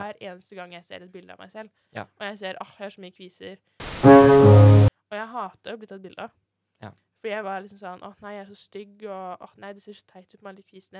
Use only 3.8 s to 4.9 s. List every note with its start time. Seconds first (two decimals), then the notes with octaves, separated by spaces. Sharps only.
4.03 C#3
4.40 G#2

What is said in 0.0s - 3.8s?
hver eneste gang jeg ser et bilde av meg selv. Ja. Og jeg ser åh, jeg har så mye kviser.